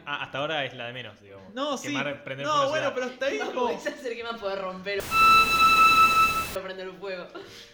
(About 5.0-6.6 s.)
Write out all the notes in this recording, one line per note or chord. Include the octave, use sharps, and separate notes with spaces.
E6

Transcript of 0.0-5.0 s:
Ah, hasta ahora es la de menos, digamos. No, sí. Quemar, prender No, bueno, pero hasta ahí No como- podés hacer que más poder romper